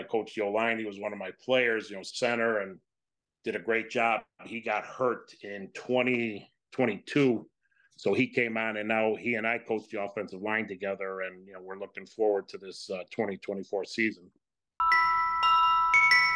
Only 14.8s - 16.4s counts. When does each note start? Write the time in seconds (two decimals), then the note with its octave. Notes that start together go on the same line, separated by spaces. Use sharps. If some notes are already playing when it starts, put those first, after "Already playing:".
Already playing: B5 E6
14.92 B6
15.43 B5 E6
15.94 C#7
16.11 B6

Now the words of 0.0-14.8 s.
coached the line, he was one of my players, you know center and did a great job. He got hurt in 2022. So he came on and now he and I coach the offensive line together. And, you know, we're looking forward to this uh, 2024 season.